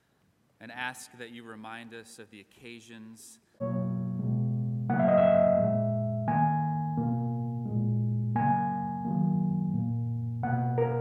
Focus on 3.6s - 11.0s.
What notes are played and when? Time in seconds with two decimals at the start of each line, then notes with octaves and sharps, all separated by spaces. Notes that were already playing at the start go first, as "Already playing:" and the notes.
Already playing: B2 F#3 A#3 C#5
4.19 B2 G#3
4.89 C#3 F#3 A#3 F#5
4.99 E5
5.08 D#5
5.18 E5
5.58 A#2 G#3
6.27 D#3 A#3 G#5
6.97 B2 A#3
7.66 G#3
7.71 A#2
8.35 C#3 F#3 A#3 G#5
9.05 D#3 F#3 A#3
9.74 A#2 A#3
10.43 B2 A#3 F#5
10.78 A#4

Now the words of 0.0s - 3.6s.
and ask that you remind us of the occasions